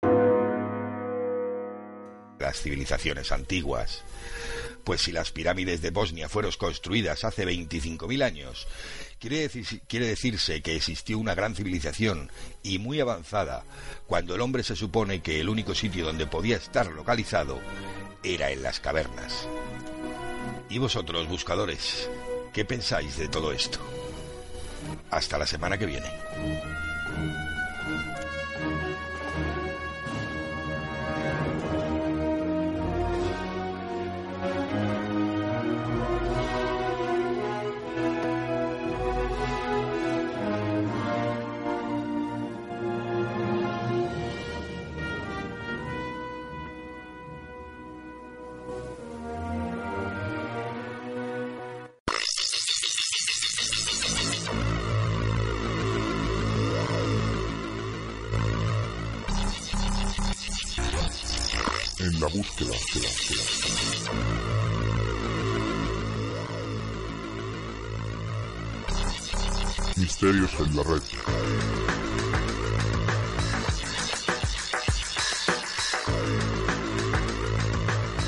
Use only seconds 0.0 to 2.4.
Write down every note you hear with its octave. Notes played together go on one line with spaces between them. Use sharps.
G#2 B3 D#4 F4